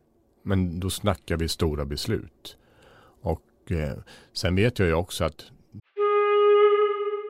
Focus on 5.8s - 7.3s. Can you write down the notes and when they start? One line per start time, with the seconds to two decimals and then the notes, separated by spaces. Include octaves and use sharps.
5.97 G#4